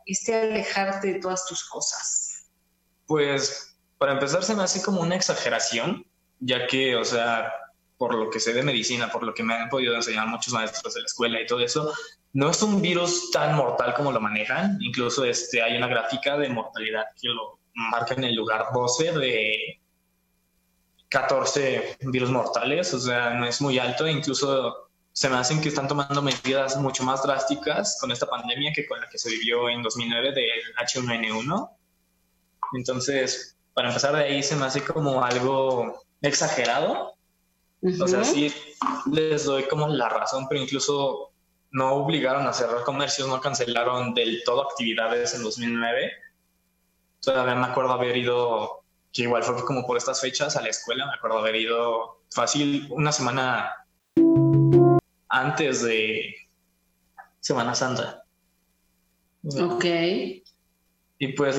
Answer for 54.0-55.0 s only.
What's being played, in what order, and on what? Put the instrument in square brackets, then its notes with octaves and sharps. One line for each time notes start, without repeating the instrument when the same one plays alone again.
[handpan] C#4 E4
C#3
C#3
C#4 F4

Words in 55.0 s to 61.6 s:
antes de Semana Santa. Ok. Y pues